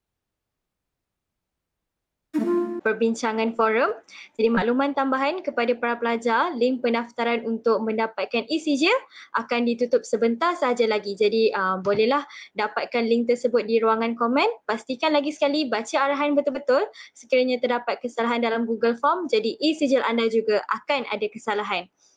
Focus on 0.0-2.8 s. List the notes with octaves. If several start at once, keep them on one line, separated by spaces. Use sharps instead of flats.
D#4
A3
F4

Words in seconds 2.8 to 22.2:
perbincangan forum. Jadi makluman tambahan kepada para pelajar, link pendaftaran untuk mendapatkan ECJ akan ditutup sebentar sahaja lagi. Jadi uh, bolehlah dapatkan link tersebut di ruangan komen. Pastikan lagi sekali baca arahan betul-betul. Sekiranya terdapat kesalahan dalam Google Form, jadi ECJ anda juga akan ada kesalahan.